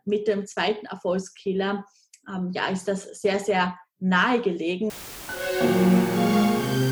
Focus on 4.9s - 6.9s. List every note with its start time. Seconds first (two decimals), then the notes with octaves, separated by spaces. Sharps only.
5.29 F#4 C5 C#5 F#6
5.60 D#2 A#2 F#3
6.03 G#3 F5 C#6
6.47 C3 G6